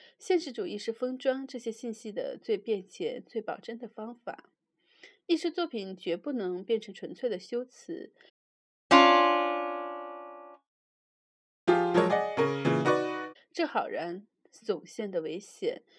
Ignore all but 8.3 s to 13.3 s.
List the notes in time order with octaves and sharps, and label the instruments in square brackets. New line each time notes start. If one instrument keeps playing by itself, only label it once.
[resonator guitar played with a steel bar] C#4 D4 F4
[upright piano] F3 F4 G4 G#4
F3 F#3 G#3 A#4 C#5
G#4 D5 D#5 F#5
C#3 C#4 A#4
A#2 C#3 E3
D#4 F#4 B4 D5 C#6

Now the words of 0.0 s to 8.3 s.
现实主义是封装这些信息的最便捷、最保真的方法。艺术作品绝不能变成纯粹的修辞，